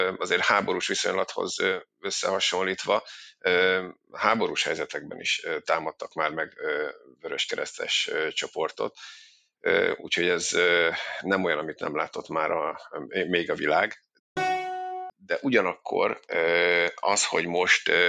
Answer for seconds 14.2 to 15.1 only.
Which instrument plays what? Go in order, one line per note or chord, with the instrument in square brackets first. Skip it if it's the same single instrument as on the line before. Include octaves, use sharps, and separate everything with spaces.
[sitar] F#4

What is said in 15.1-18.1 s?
de ugyanakkor az, hogy most